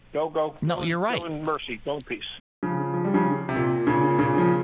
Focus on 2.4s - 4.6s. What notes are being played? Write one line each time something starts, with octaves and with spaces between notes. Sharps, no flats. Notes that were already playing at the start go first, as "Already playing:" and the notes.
C#3 F3
F3
G3
C#3 F3
C3
A#2
A#2 C#3
A#2 C#3
F3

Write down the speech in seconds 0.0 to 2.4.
Go go. No, you're right. Go in mercy. Go in peace.